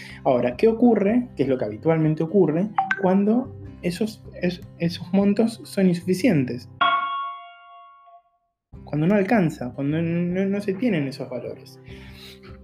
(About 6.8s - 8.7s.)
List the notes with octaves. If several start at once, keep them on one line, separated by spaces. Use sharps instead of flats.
F5 C#6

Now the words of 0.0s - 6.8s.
Ahora, ¿qué ocurre? ¿Qué es lo que habitualmente ocurre cuando esos, esos montos son insuficientes?